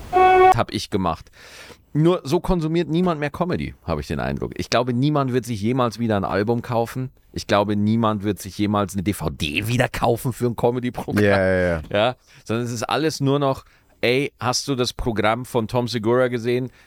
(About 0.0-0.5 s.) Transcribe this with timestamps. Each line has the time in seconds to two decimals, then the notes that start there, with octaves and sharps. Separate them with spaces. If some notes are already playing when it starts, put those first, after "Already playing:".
0.15 F#4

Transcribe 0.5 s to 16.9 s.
habe ich gemacht. Nur so konsumiert niemand mehr Comedy, habe ich den Eindruck. Ich glaube, niemand wird sich jemals wieder ein Album kaufen. Ich glaube, niemand wird sich jemals eine DVD wieder kaufen für ein Comedy-Programm. Ja, ja, ja. Ja, sondern es ist alles nur noch, ey, hast du das Programm von Tom Segura gesehen?